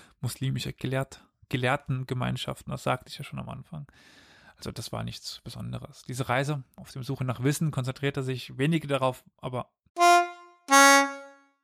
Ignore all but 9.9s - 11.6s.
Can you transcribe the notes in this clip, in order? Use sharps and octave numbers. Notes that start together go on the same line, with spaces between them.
F4
C#4